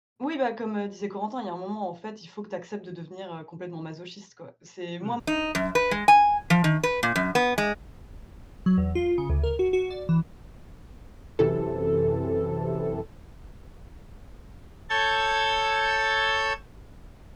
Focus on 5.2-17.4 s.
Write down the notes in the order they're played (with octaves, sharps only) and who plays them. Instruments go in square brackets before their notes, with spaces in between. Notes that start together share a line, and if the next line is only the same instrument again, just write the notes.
[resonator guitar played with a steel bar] D#4
F#2
B4
G#3
G#5
F3
D#3
B4
A#2
F#2
B3
G#3
[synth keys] F#3
E2
F4
C#3
D2
A#4
F#4
F#4
D5
E3
[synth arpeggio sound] F#2 C3 E3 A4
[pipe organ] A4 C#5 A5 E6 G6 G#6